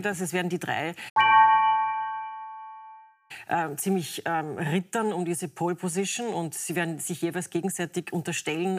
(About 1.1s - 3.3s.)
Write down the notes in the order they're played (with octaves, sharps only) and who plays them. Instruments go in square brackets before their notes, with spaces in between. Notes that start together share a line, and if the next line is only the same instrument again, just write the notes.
[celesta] A5 C#6 G6 A#6 D7 F#7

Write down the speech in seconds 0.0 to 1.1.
das, es werden die drei